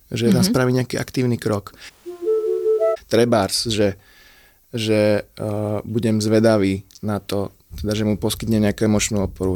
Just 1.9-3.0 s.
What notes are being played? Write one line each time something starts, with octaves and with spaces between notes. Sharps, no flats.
F4
A4
F#4
A4
E5